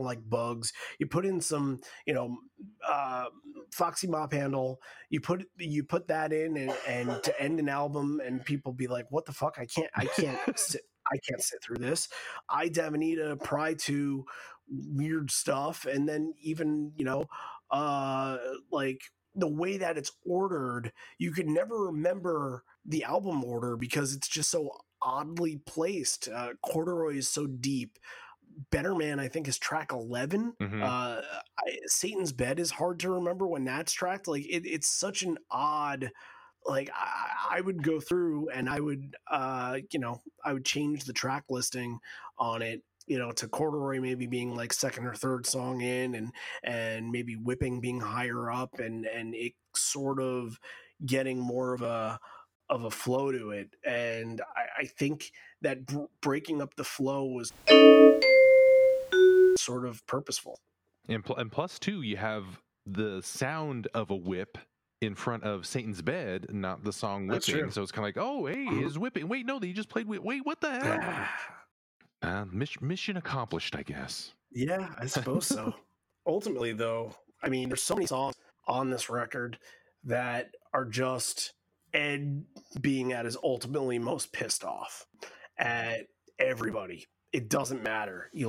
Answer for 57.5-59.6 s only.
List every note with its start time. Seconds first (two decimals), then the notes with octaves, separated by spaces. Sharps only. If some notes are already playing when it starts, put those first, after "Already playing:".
57.68 C#4 D#4 A4 C#5 D#5
58.22 C5
59.12 F#4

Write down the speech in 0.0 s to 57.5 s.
like Bugs. You put in some, you know, uh, Foxy Mop Handle. You put you put that in, and, and to end an album, and people be like, "What the fuck? I can't, I can't sit, I can't sit through this." Aye Davanita pry to weird stuff, and then even you know, uh, like the way that it's ordered, you could never remember the album order because it's just so oddly placed. Uh, corduroy is so deep. Better Man, I think, is track 11. Mhm. Uh, I, Satan's Bed is hard to remember when that's tracked. Like, it, it's such an odd. Like I, I would go through and I would, uh, you know, I would change the track listing on it, you know, to Corduroy maybe being like second or third song in, and and maybe Whipping being higher up, and and it sort of getting more of a of a flow to it. And I, I think that br- breaking up the flow was